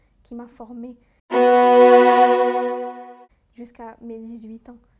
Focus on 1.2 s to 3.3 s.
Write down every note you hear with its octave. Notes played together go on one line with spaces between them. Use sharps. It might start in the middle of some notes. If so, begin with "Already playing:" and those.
B3 F#4 B4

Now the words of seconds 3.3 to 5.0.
jusqu'à mes 18 ans.